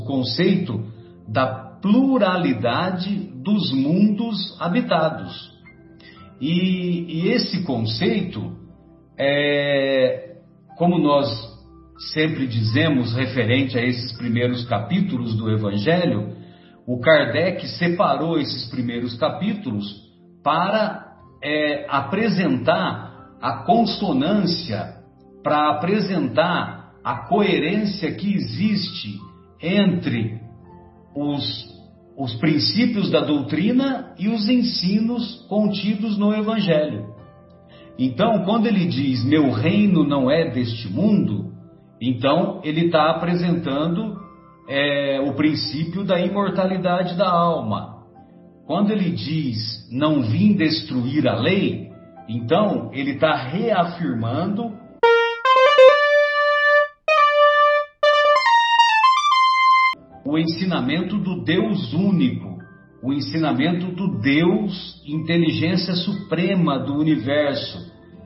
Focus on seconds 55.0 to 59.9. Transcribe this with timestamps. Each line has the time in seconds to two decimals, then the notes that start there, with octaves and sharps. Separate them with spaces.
55.03 A#4
55.45 C5
55.56 C5
55.66 D5
55.78 C5
55.89 D5
57.08 D#5
57.17 D5
58.03 D5
58.13 D5
58.25 D5
58.36 C6
58.46 A#5
58.79 A#5
58.89 A5
59.03 C6
59.17 D6
59.31 C6